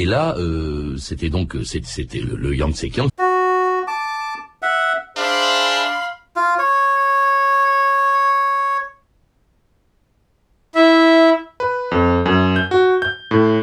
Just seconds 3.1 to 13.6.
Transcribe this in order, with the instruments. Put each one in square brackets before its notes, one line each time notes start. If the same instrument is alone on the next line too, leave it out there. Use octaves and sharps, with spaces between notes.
[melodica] F#4
A5 D6
E5 F#5
[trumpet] D4 [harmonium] G#4 C5 E5 [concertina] F5 [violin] B5 C6
[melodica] F4
C#5
[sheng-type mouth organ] E4 E5
[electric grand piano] B4
F2
F#2
G6
F#4
G6
A2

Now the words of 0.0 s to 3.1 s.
et là, euh, c'était donc c'était le, le Yangtze-Kiang,